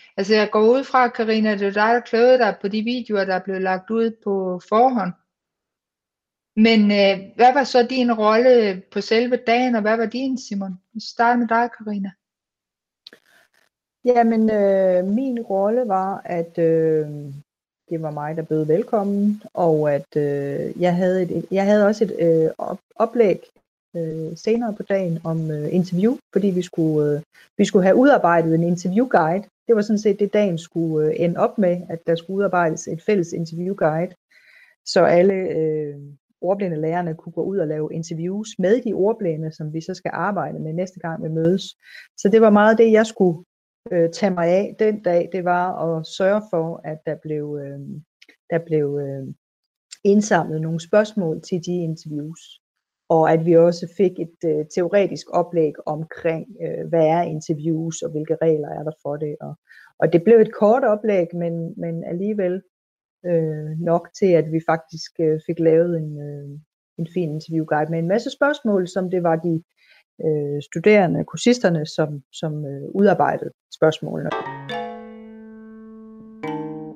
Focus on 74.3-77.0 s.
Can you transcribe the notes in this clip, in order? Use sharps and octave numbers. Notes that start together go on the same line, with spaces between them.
E4 F#4 G4 A4 C#5
C#3 A#5
A3 B4 F5 G#5
D#3 D4 A5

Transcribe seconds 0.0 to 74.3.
Altså jeg går ud fra, Karina, det er dig, der kløede dig på de videoer, der blev lagt ud på forhånd. Men øh, hvad var så din rolle på selve dagen, og hvad var din, Simon? Vi starter med dig, Karina. Jamen, øh, min rolle var, at øh, det var mig, der bød velkommen, og at øh, jeg, havde et, jeg havde også et øh, op, oplæg øh, senere på dagen om øh, interview, fordi vi skulle, øh, vi skulle have udarbejdet en interviewguide. Det var sådan set det, dagen skulle øh, ende op med, at der skulle udarbejdes et fælles interviewguide, så alle øh, ordblinde lærerne kunne gå ud og lave interviews med de ordblinde, som vi så skal arbejde med næste gang vi mødes. Så det var meget det, jeg skulle øh, tage mig af den dag, det var at sørge for, at der blev, øh, der blev øh, indsamlet nogle spørgsmål til de interviews. Og at vi også fik et øh, teoretisk oplæg omkring, øh, hvad er interviews, og hvilke regler er der for det. Og, og det blev et kort oplæg, men, men alligevel øh, nok til, at vi faktisk øh, fik lavet en, øh, en fin interviewguide med en masse spørgsmål, som det var de øh, studerende, kursisterne, som, som øh, udarbejdede spørgsmålene.